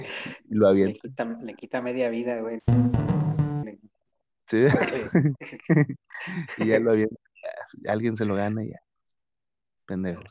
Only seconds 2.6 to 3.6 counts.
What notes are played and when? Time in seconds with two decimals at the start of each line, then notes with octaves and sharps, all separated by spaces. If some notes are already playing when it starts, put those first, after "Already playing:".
2.68 A#2 B3
2.94 A2 D3
3.08 A2 D3 D#3 F#3
3.39 D3